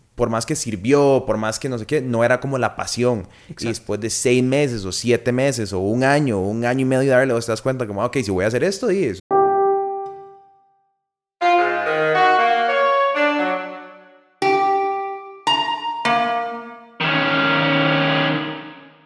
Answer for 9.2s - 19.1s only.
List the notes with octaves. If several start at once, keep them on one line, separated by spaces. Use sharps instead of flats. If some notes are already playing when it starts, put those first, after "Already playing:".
G4
F4
G#2
D#3
F#4
A#3
C#5
D4
F#3
G4
A#5
A#3
D#3 C#4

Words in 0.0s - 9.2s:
por más que sirvió, por más que no sé qué, no era como la pasión. Y Exacto. después de seis meses o siete meses o un año o un año y medio de darle, vos te das cuenta como, ok, si voy a hacer esto, di, es,